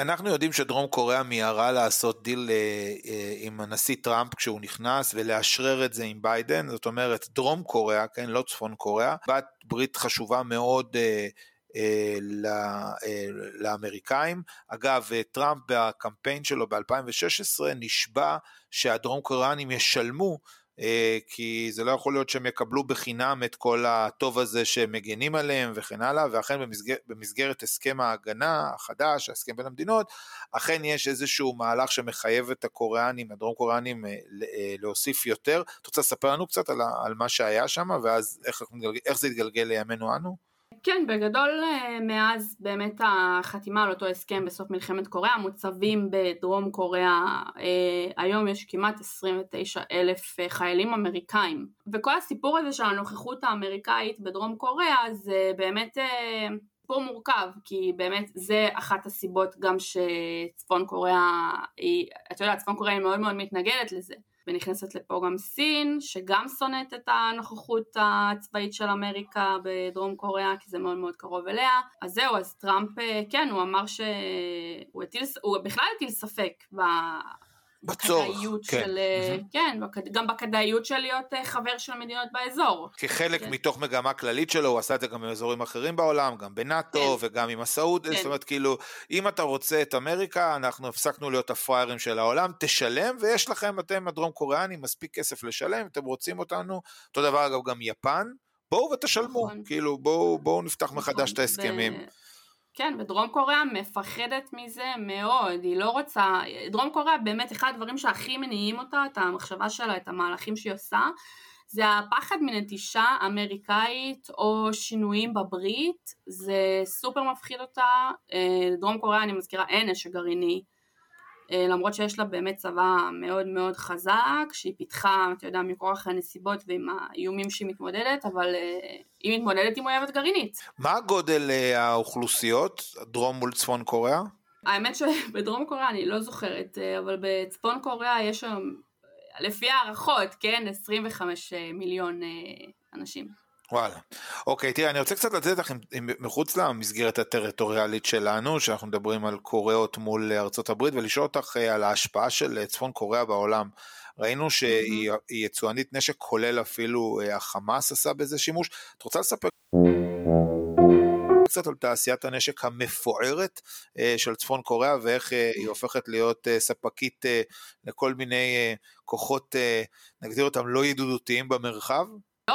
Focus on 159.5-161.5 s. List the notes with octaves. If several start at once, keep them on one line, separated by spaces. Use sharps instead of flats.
F2
E2
F2 F4
F#4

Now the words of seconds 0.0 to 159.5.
אנחנו יודעים שדרום קוריאה מיהרה לעשות דיל אה, אה, עם הנשיא טראמפ כשהוא נכנס ולאשרר את זה עם ביידן, זאת אומרת דרום קוריאה, כן, לא צפון קוריאה, בת ברית חשובה מאוד אה, אה, אה, לאמריקאים. אגב, אה, טראמפ בקמפיין שלו ב-2016 נשבע שהדרום קוריאנים ישלמו כי זה לא יכול להיות שהם יקבלו בחינם את כל הטוב הזה שהם עליהם וכן הלאה, ואכן במסגר, במסגרת הסכם ההגנה החדש, ההסכם בין המדינות, אכן יש איזשהו מהלך שמחייב את הקוריאנים, הדרום קוריאנים, להוסיף יותר. את רוצה לספר לנו קצת על, על מה שהיה שם, ואז איך, איך זה התגלגל לימינו אנו? כן, בגדול אה, מאז באמת החתימה על אותו הסכם בסוף מלחמת קוריאה, מוצבים בדרום קוריאה, אה, היום יש כמעט 29 אלף אה, חיילים אמריקאים. וכל הסיפור הזה של הנוכחות האמריקאית בדרום קוריאה זה באמת סיפור מורכב, כי באמת זה אחת הסיבות גם שצפון קוריאה, היא, את יודעת, צפון קוריאה היא מאוד מאוד מתנגדת לזה. ונכנסת לפה גם סין, שגם שונאת את הנוכחות הצבאית של אמריקה בדרום קוריאה, כי זה מאוד מאוד קרוב אליה. אז זהו, אז טראמפ, אה, כן, הוא אמר שהוא הטיל, הוא בכלל הטיל ספק בצורך, כן. של, mm-hmm. כן, גם בכדאיות של להיות אה, חבר של מדינות באזור. כחלק כן. מתוך מגמה כללית שלו, הוא עשה את זה גם באזורים אחרים בעולם, גם בנאטו כן. וגם עם הסעוד, כן. זאת אומרת כאילו, אם אתה רוצה את אמריקה, אנחנו הפסקנו להיות הפראיירים של העולם, תשלם ויש לכם, אתם הדרום קוריאנים, מספיק כסף לשלם, אתם רוצים אותנו, אותו דבר אגב גם יפן, בואו ותשלמו, נכון. כאילו בואו בוא נפתח נכון. מחדש את ההסכמים. ו... כן, ודרום קוריאה מפחדת מזה מאוד, היא לא רוצה, דרום קוריאה באמת אחד הדברים שהכי מניעים אותה, את המחשבה שלה, את המהלכים שהיא עושה, זה הפחד מנטישה אמריקאית או שינויים בברית, זה סופר מפחיד אותה, אה, דרום קוריאה אני מזכירה אין נשק גרעיני, למרות שיש לה באמת צבא מאוד מאוד חזק, שהיא פיתחה, אתה יודע, מכורח הנסיבות ועם האיומים שהיא מתמודדת, אבל אה, היא מתמודדת עם אויבת גרעינית. מה גודל אה, האוכלוסיות, דרום מול צפון קוריאה? האמת שבדרום קוריאה אני לא זוכרת, אבל בצפון קוריאה יש היום, לפי הערכות, כן, 25 מיליון אנשים. וואלה. אוקיי, תראה, אני רוצה קצת לתת לכם מחוץ למסגרת הטריטוריאלית שלנו, שאנחנו מדברים על קוריאות מול ארצות הברית, ולשאול אותך אה, על ההשפעה של אה, צפון קוריאה בעולם. ראינו שהיא יצואנית נשק, כולל אפילו אה, החמאס עשה בזה שימוש. את רוצה לספר